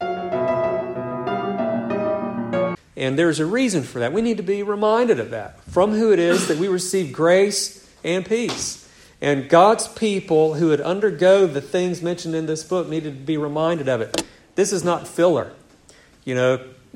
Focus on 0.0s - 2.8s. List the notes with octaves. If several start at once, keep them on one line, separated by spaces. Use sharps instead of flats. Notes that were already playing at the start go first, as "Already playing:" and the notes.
F#3 F5
F#3
B2 E5
B2 E5
F#3 E5
F#3
B2
B2
G3 F5
G3
A#2 E5
A#2
G3 D#5
G3
A#2
A#2
F3 C#5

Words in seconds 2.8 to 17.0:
And there's a reason for that. We need to be reminded of that from who it is that we receive grace and peace. And God's people who would undergo the things mentioned in this book needed to be reminded of it. This is not filler. You know,